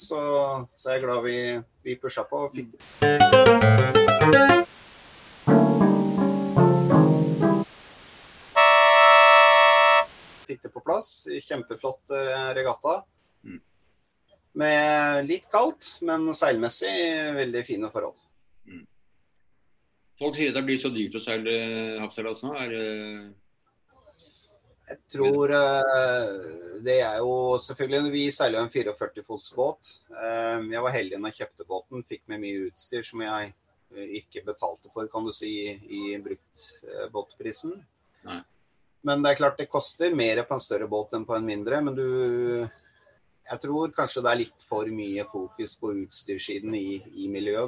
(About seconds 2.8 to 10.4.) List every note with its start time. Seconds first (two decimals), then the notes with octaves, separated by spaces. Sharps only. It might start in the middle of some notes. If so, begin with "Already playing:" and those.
3.02 D3
3.20 F#4
3.33 C4
3.46 A#3
3.61 A2
3.78 C3
3.95 A4
4.08 E5
4.21 D#3
4.33 C#4
4.49 F4
5.47 D3 F#3 A3 A#3 C#4 E4
5.81 G3 D#4
6.18 G3 C#4
6.57 C#3 F3 A4
6.90 D#3 E3 G#3 C4 D#4 C#5
7.41 G3 E4 G#4
8.56 D5 E5 A#5 C#6 E6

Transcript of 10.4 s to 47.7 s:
fikk, det på plass. Kjempeflott eh, regatta. Mm. Med litt kaldt, men seilmessig veldig fine forhold. Folk sier det blir så dyrt å seile havseilas nå. Er Jeg tror uh, det er jo selvfølgelig Vi seiler en 44 fots båt. Uh, jeg var heldig når jeg kjøpte båten. Fikk med mye utstyr som jeg uh, ikke betalte for, kan du si, i, i bruktbåtprisen. Men det er klart det koster mer på en større båt enn på en mindre. Men du Jeg tror kanskje det er litt for mye fokus på utstyrssiden i, i miljøet.